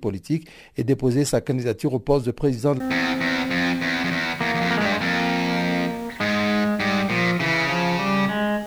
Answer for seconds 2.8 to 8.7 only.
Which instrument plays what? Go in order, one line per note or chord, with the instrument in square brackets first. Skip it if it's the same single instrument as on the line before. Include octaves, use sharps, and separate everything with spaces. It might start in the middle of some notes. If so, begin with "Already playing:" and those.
Already playing: [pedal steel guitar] C4
[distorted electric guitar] E2
E2
F2
E2
F2
E2
[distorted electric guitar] E2 [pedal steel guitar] A#3
[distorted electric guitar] E2
F2
[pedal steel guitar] A#3
G#3
[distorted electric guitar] G2 [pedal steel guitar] G3
[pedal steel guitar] G#3
[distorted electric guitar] F2 [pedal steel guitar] A#3
[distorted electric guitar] G#2 [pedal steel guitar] G#3
[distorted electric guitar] G#2 [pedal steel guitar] G3
[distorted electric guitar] A#2 [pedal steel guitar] F3
[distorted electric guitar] C#3 [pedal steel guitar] E3
[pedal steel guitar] F3
G3
G#3